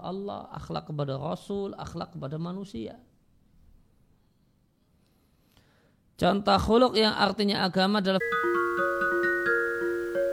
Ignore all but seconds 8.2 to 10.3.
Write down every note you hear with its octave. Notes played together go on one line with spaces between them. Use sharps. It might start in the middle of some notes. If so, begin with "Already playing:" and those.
Already playing: A#4 G#6 B6
D#6 F#6
F4
C#6 F6
C#5 D#6 F#6
D#6 F#6
F4
F#6 A#6
A#4 F6 G#6
F4
C#5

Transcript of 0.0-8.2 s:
Allah, akhlak kepada Rasul, akhlak kepada manusia. Contoh khuluk yang artinya agama adalah